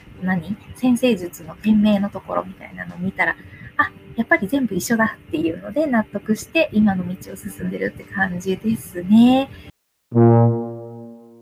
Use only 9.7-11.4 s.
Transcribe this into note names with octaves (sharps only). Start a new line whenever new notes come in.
A#2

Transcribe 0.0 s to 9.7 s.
何？先生術の店名のところみたいなのを見たら、やっぱり全部一緒だっていうので納得して今の道を進んでるって感じですね。